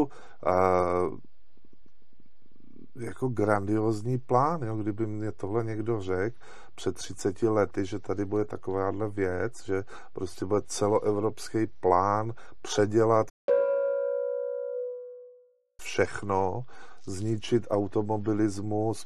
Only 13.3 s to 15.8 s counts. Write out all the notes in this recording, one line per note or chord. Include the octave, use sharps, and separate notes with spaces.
B4 C#5